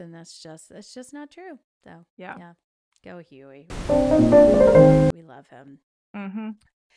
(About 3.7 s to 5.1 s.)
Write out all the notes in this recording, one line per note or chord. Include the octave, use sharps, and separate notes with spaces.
C4 D4 D5
D#4 D#5
A#2
D4 D5
G#3
D5
C5
A#4
D#3 C4 C5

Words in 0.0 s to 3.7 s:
And that's just that's just not true. So Yeah. yeah. Go Hughie.